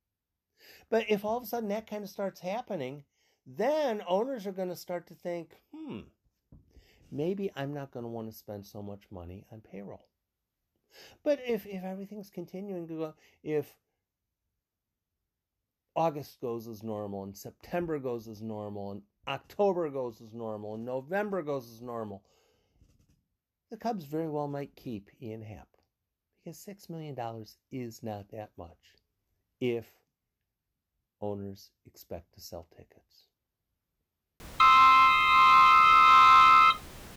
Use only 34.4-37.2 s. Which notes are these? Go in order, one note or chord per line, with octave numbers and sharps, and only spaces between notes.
C6 D#6 E6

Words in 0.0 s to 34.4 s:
But if all of a sudden that kind of starts happening, then owners are going to start to think, hmm, maybe I'm not going to want to spend so much money on payroll. But if, if everything's continuing to go, if August goes as normal and September goes as normal and October goes as normal and November goes as normal, the Cubs very well might keep Ian Happ because $6 million is not that much if owners expect to sell tickets.